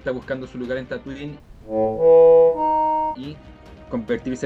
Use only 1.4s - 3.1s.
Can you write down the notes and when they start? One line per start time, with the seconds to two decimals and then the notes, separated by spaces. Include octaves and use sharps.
1.64 A2
1.95 E3
2.54 D#4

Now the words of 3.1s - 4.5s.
y convertirse